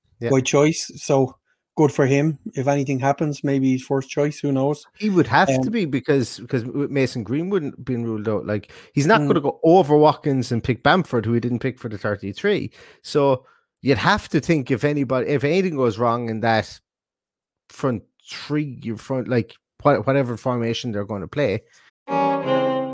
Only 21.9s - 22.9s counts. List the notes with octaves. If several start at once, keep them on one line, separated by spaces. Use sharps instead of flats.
E3 G3 A#3 C#4
C#3 E3 G#3 C4